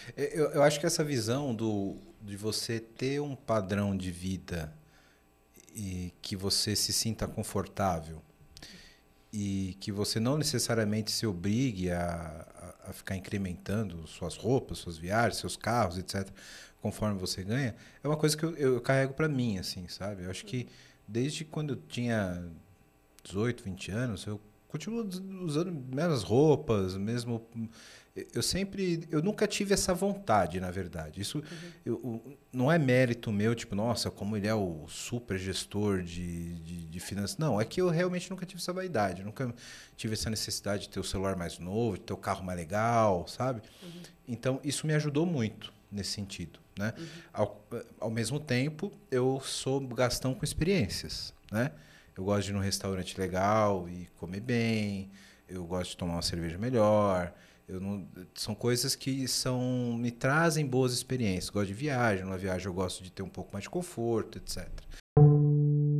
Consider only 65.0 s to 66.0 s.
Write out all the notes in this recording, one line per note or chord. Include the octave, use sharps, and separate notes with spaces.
D3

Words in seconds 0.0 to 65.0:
Eu, eu acho que essa visão do, de você ter um padrão de vida e que você se sinta confortável e que você não necessariamente se obrigue a, a, a ficar incrementando suas roupas, suas viagens, seus carros, etc., conforme você ganha, é uma coisa que eu, eu carrego para mim, assim, sabe? Eu acho que desde quando eu tinha 18, 20 anos, eu continuo usando mesmas roupas, mesmo eu sempre, eu nunca tive essa vontade, na verdade. Isso uhum. eu, não é mérito meu, tipo, nossa, como ele é o super gestor de, de, de, finanças. Não, é que eu realmente nunca tive essa vaidade, nunca tive essa necessidade de ter o celular mais novo, de ter o carro mais legal, sabe? Uhum. Então, isso me ajudou muito nesse sentido, né? Uhum. Ao, ao mesmo tempo, eu sou gastão com experiências, né? Eu gosto de ir num restaurante legal e comer bem, eu gosto de tomar uma cerveja melhor, eu não, são coisas que são me trazem boas experiências. Gosto de viagem, numa viagem eu gosto de ter um pouco mais de conforto, etc.